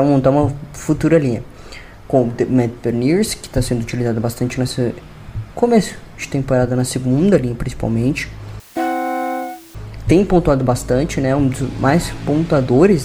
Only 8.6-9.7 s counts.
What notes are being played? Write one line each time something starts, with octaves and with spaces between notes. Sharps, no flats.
C4 E4 F#5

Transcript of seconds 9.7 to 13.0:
Tem pontuado bastante, né? Um dos mais pontuadores